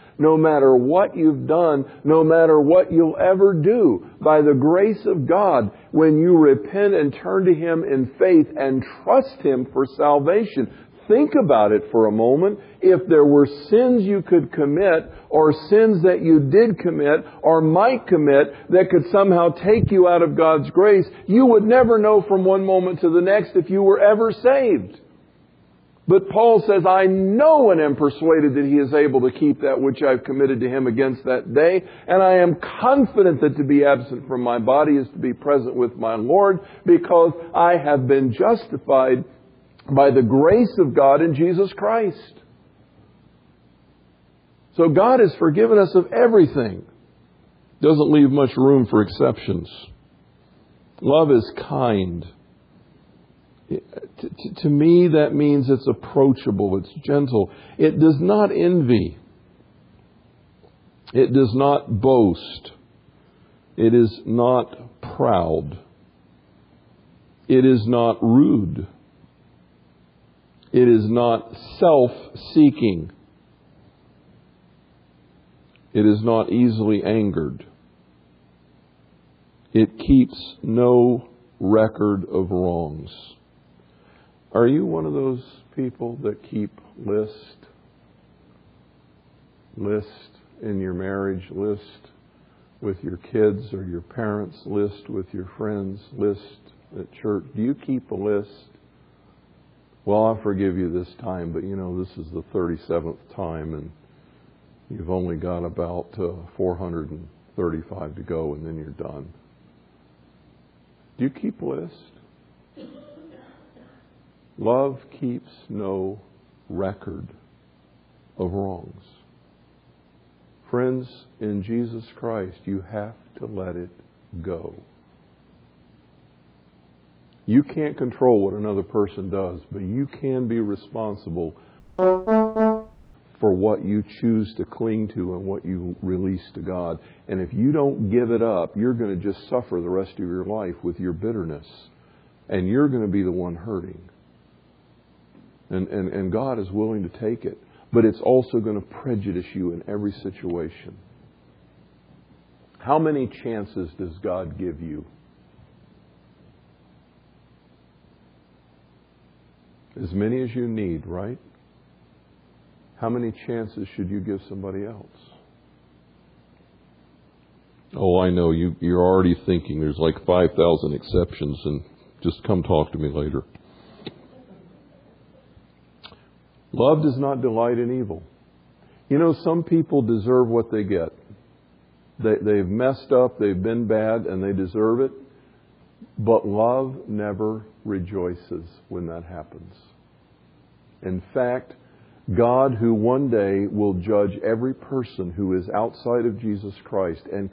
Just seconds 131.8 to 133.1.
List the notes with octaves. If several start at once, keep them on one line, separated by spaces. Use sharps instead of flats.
F#3
A3
A3